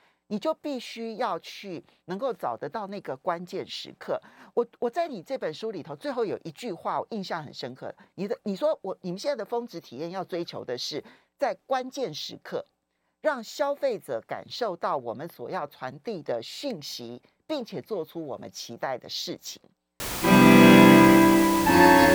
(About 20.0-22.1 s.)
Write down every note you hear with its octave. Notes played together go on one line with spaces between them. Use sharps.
C3 E3 F3 G3 B3 D4 E4
F2 C#4 D#4 C#5 A5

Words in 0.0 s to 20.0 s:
你就必须要去能够找得到那个关键时刻。我我在你这本书里头最后有一句话，我印象很深刻。你的你说我你们现在的峰值体验要追求的是在关键时刻，让消费者感受到我们所要传递的讯息，并且做出我们期待的事情。